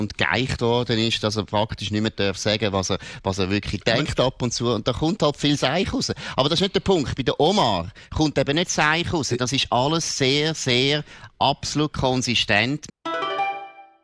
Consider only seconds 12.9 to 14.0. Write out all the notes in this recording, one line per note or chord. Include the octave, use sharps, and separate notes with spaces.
E4
B4
G4
D5
G5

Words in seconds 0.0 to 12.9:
und geeicht worden ist, dass er praktisch nicht mehr darf sagen, was er, was er wirklich denkt ab und zu. Und da kommt halt viel Seich raus. Aber das ist nicht der Punkt. Bei der Omar kommt eben nicht Seich raus. Das ist alles sehr, sehr absolut konsistent